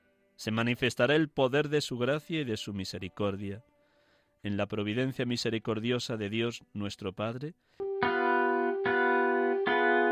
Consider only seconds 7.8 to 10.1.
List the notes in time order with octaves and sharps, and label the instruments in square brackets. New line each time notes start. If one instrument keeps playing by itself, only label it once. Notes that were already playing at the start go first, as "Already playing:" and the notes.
Already playing: [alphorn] G4
[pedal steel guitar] B3 F4 B4
B3 F4 B4
[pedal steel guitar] B3 F4 B4 [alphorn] G#4